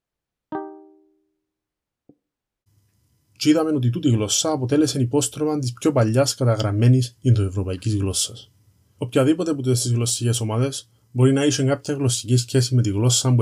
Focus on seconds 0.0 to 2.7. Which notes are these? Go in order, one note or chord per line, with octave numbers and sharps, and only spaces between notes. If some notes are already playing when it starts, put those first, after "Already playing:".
D#4 G4